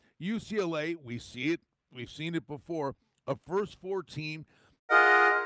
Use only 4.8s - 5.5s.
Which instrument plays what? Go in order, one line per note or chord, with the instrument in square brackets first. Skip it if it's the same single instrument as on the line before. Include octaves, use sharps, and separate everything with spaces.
[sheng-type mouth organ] F4 G#4 D#5 F#5 [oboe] A#4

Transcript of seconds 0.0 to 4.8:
UCLA, we see it. We've seen it before. A first four team